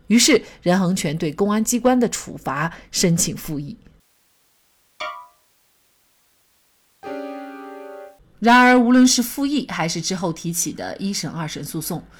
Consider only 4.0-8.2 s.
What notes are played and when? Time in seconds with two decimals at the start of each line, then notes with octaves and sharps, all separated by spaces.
5.00 D#5 F5 B5 C#6 D6
7.03 C#4 D4 G4 G#4 G5